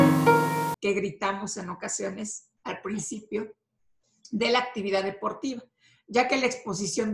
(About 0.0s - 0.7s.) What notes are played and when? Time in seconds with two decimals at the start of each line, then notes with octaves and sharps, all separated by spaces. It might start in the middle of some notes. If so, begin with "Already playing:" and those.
Already playing: F2 D#3 C#5
0.26 A#4